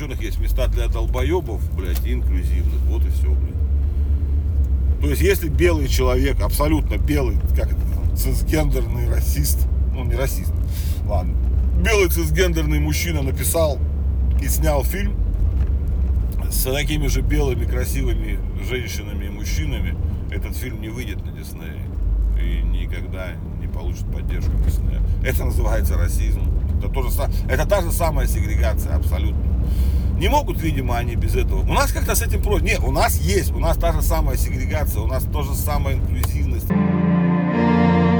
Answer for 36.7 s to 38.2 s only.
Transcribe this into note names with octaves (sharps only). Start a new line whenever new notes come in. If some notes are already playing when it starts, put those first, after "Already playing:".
Already playing: F2 D3 F3 G3
A#3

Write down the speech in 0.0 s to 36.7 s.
черных, есть места для долбоебов, блядь, инклюзивных. Вот и все, блядь. То есть, если белый человек, абсолютно белый, как это, цисгендерный расист, ну не расист, ладно, белый цисгендерный мужчина написал и снял фильм с такими же белыми красивыми женщинами и мужчинами, этот фильм не выйдет на Дисней и никогда не получит поддержку Диснея. Это называется расизм. Это, тоже, это та же самая сегрегация абсолютно. Не могут, видимо, они без этого. У нас как-то с этим проще. Нет, у нас есть, у нас та же самая сегрегация, у нас то же самая инклюзивность